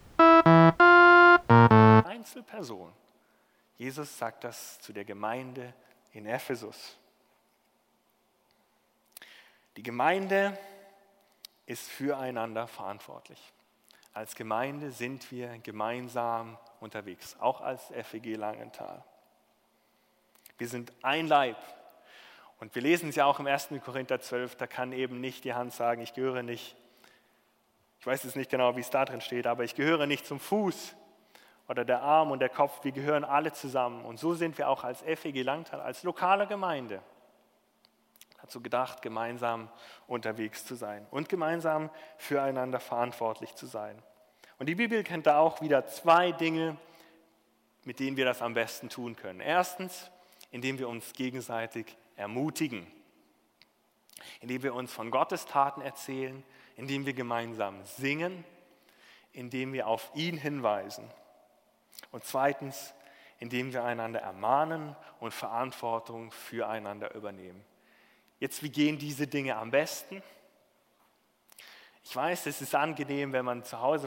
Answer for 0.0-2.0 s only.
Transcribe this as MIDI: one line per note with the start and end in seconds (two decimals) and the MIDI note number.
0.19 0.40 64
0.46 0.69 52
0.80 1.36 65
1.50 1.67 46
1.71 2.00 45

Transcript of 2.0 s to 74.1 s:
Einzelperson. Jesus sagt das zu der Gemeinde in Ephesus. Die Gemeinde ist füreinander verantwortlich. Als Gemeinde sind wir gemeinsam unterwegs, auch als FEG Langenthal. Wir sind ein Leib. Und wir lesen es ja auch im 1. Korinther 12, da kann eben nicht die Hand sagen, ich gehöre nicht, ich weiß jetzt nicht genau, wie es da drin steht, aber ich gehöre nicht zum Fuß oder der Arm und der Kopf, wir gehören alle zusammen. Und so sind wir auch als FEG Langtal, als lokale Gemeinde dazu gedacht, gemeinsam unterwegs zu sein und gemeinsam füreinander verantwortlich zu sein. Und die Bibel kennt da auch wieder zwei Dinge, mit denen wir das am besten tun können. Erstens, indem wir uns gegenseitig ermutigen, indem wir uns von Gottes Taten erzählen, indem wir gemeinsam singen, indem wir auf ihn hinweisen. Und zweitens, indem wir einander ermahnen und Verantwortung füreinander übernehmen. Jetzt, wie gehen diese Dinge am besten? Ich weiß, es ist angenehm, wenn man zu Hause